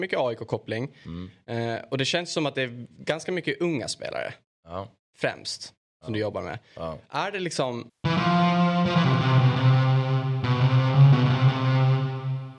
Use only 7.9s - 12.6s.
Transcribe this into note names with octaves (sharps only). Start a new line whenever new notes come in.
E3
F3
F3
E3
C3
B2
C3
B2
C3
B2
C3
C#3
B2
B2
C3
C3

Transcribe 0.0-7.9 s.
mycket AIK-koppling. Eh, och det känns som att det är ganska mycket unga spelare Ja, främst som du jobbar med. ja. Är det liksom,